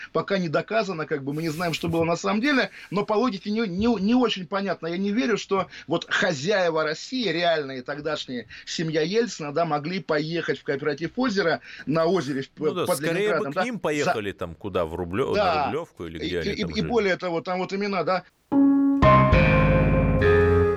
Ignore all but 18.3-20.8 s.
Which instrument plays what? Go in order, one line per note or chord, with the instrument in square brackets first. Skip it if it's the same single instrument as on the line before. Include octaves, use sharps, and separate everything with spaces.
[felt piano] C#4
[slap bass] C2 C3 [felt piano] D#5 C6
[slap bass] G#1 F2 C#3 [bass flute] C5
[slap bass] F2 [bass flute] G#4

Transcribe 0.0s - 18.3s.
Пока не доказано, как бы мы не знаем, что было на самом деле, но по логике не, не, не очень понятно. Я не верю, что вот хозяева России реально реальные тогдашние семья Ельцина, да, могли поехать в кооператив озера на озере ну, да, под скорее бы к да, ним поехали за... там куда, в Рублев... да, на Рублевку или где и, они и, и более того, там вот имена, да,